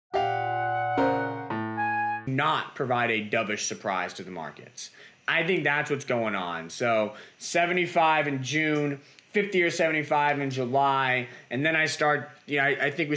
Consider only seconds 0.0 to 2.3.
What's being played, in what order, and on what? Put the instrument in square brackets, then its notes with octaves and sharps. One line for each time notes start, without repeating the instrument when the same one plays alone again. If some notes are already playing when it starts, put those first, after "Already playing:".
[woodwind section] A#2 F#5 [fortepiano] G4 F5
[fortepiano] C#3 A#4 C5
A2
[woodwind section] G#5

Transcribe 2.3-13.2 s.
not provide a dovish surprise to the markets. I think that's what's going on. So 75 in June, 50 or 75 in July, and then I start, you know, I, I think we